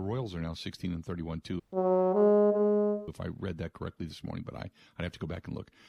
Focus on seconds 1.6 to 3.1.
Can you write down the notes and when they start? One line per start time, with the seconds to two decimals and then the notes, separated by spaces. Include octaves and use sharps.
1.74 F#3
2.13 G#3
2.52 G#3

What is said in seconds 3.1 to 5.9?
if I read that correctly this morning, but I, I'd have to go back and look.